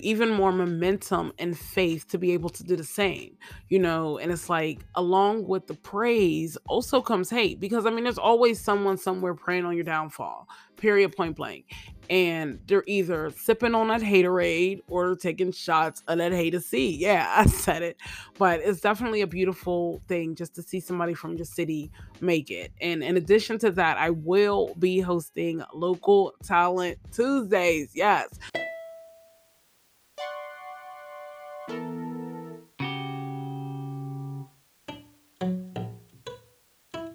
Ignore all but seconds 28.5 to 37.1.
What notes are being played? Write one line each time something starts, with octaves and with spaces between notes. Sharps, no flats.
E5
D5 F#5 C6 C#6
E3 B3 A4 A#4
C#3 F#4 G4
D4
F#3
A#1
B4
E4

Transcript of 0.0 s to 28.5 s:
even more momentum and faith to be able to do the same you know? And it's like along with the praise also comes hate because i mean there's always someone somewhere praying on your downfall period point blank and they're either sipping on that haterade or taking shots of that hater C. Yeah, I said it, but it's definitely a beautiful thing just to see somebody from your city make it. And in addition to that, I will be hosting local talent Tuesdays. Yes,